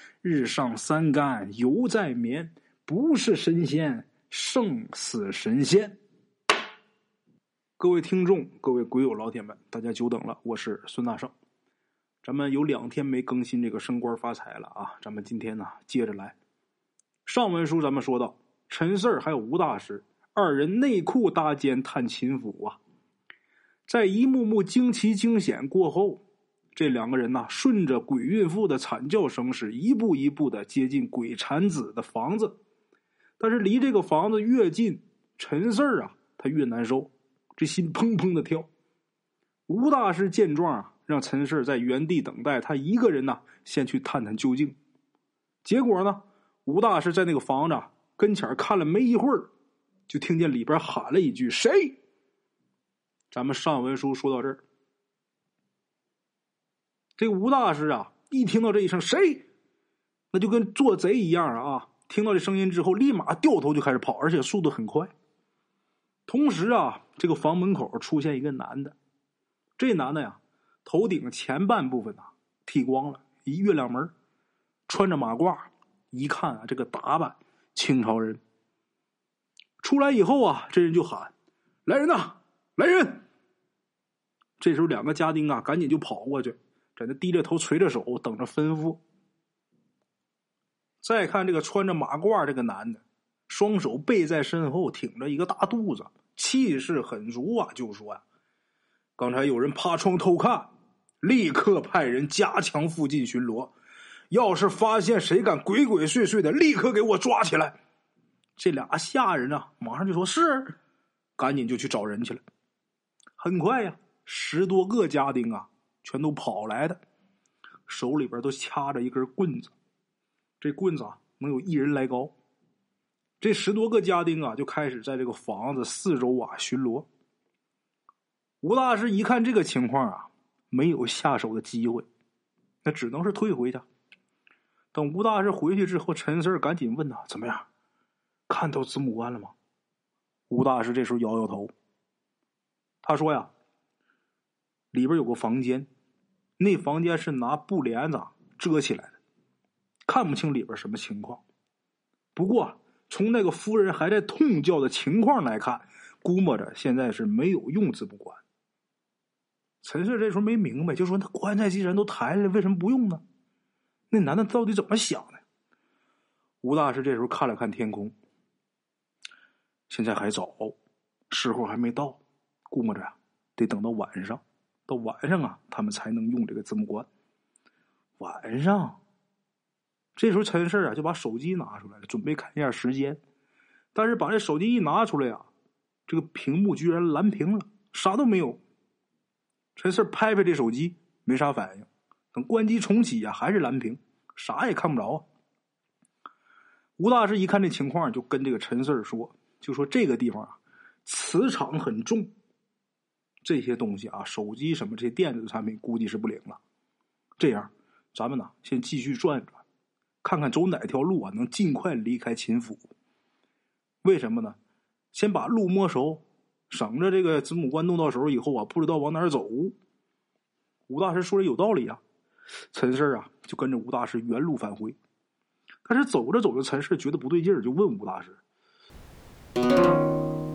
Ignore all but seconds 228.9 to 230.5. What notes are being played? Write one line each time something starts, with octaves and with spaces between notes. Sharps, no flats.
B2
B3
C#4
F3
D#3